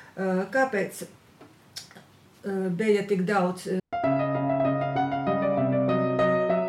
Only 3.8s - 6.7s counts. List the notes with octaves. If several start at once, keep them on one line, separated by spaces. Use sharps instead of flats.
F5
C#3 E5
D#5
C#3 F5
E5
E5
C#3 D#5
F5
C#3 F#5
F5
G3 D#5
D5
C3 E5
D5
F#3 D#5
F#3 D#5
F#3 E5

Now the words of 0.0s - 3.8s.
Uh, kāpēc bija tik daudz?